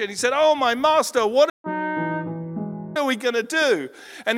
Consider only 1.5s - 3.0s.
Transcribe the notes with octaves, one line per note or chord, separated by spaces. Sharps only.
F#3 D#4
E3
E3
G#3